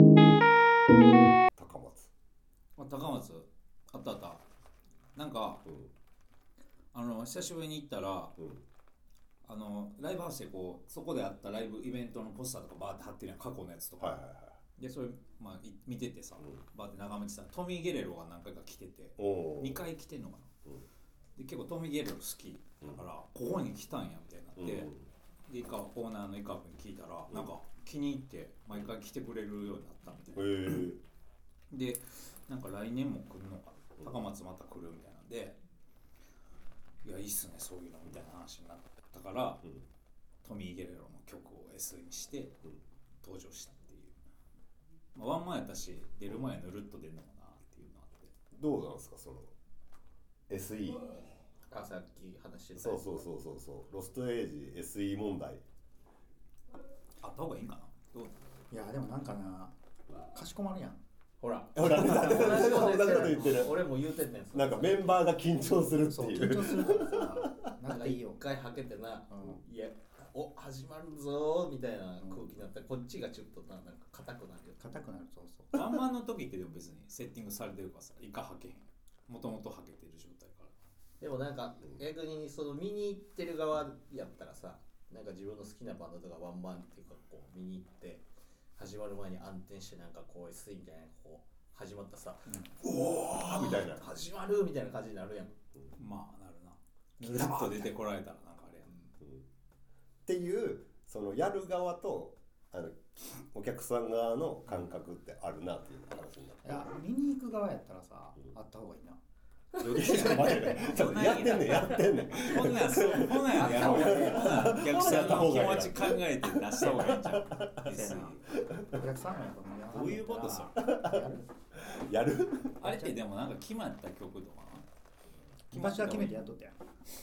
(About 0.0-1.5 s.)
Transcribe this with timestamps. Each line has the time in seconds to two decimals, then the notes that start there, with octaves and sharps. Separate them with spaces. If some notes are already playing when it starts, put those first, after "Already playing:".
Already playing: D#3 G#3 C#4 E4
0.17 G#4
0.41 A#4
0.88 B2 A#3 E4 A#4 B4
1.02 G#4
1.13 F#4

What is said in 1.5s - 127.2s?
高松。あ高松？あったあった。なんかうん。あの久しぶりに行ったらうん。あのライブハウスでこうそこであったライブイベントのポスターとかバーって貼ってるやん過去のやつとか、はいはいはい。でそれ、まあ、い見ててさ、うん。バーって眺めてたらトミー・ゲレロが何回か来てておお2回来てんのかな、うん。で結構トミー・ゲレロ好きだから、ここに来たんやみたいになって、でイカオーナーのイカ君に聞いたら、なんか気に入って毎回来てくれるようになったみたいな、へえ。でなんか来年も来るのかな？高松また来るみたいなんでいやいいっすねそういうのみたいな話になったから、うん。トミー・ゲレロの曲を SE にしてうん。登場したっていう、まあ、ワンマンやったし出る前ぬるっと出るのかなっていうのあって。どうなんですかその SE あさっき話してたそうそうそうそうそう。ロストエイジ SE 問題。あった方がいいんかな？どう？いやでもなんかなかしこまるやん。ほら。ほら。同じこと言ってる。俺も言うてんねんなんかメンバーが緊張するってそう緊いう張するからさ。ななんんかいいよか一回はけてな、ういやお始まるぞーみたいな空気になった。らこっちがちょっとななんか硬くなるよ硬くなるそうそう。ワンマンの時ってでも別にセッティングされてるからさイカはけへん。もともとはけてる状態でもなんか逆にその見に行ってる側やったらさなんか自分の好きなバンドとかワンマンっていうかこう見に行って 始まる前に暗転してなんかこう SE みたいなこう始まったさ、あみたいな。始まるみたいな感じになるやん。まあなるな。ぬるっと出てこられたらなんかあれやん。っていうそのやる側とあのお客さん側の感覚ってあるなっていう話になっていや見に行く側やったらさあった方がいいなやってんねんや。ってんねん。こんなんそうこんなんやろうやお客さんの気持ち考えて出した方がいい。んじゃんお客さんはやっぱどういうことそれやる？あれってでもなんか決まった曲とか場所は決めてやっとったやん